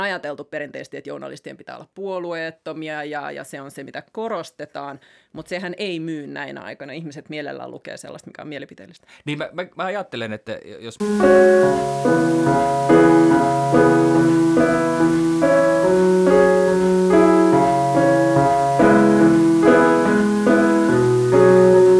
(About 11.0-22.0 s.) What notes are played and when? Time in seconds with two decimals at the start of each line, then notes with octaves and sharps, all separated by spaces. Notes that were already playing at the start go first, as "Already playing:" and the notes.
Already playing: G#3
11.20 C#4 F#4
11.63 C#3
12.05 E3 B3
12.46 C#3
12.89 E3 B3 G#4
13.31 C#3
13.73 E3 B3 G#4
14.15 E3
14.57 B3 E4
15.00 E3
15.42 C#4 E4
15.83 F#3
16.26 C#4 G#4
16.67 F#3
17.10 E4 G#4
17.53 C#3
17.94 E3 C#4
18.36 C#3
18.79 G#3 B3 E4
19.21 E3
19.63 B3 E4 G#4
20.05 G#3
20.47 B3 E4
20.89 B2
21.32 F#3 C#4 G#4
21.73 F#3